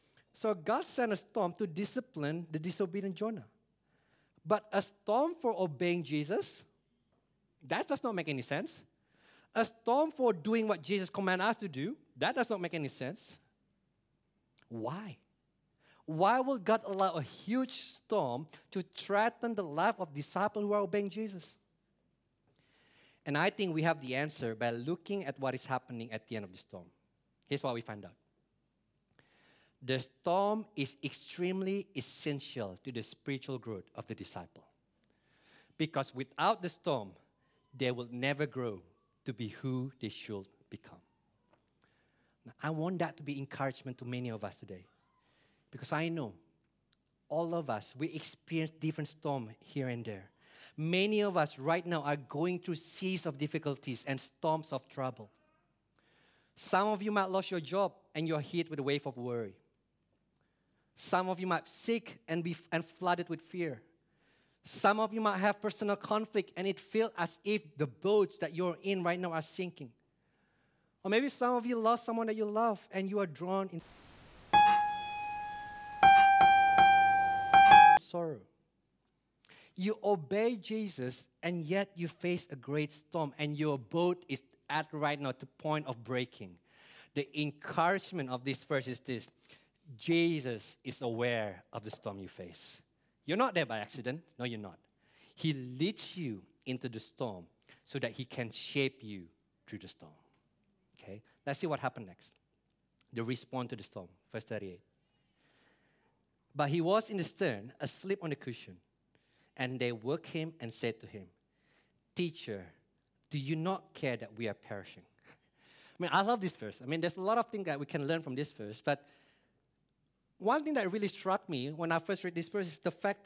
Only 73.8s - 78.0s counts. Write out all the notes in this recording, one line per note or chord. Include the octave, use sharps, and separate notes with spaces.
G#5
G5
G5
G5
G5
G#5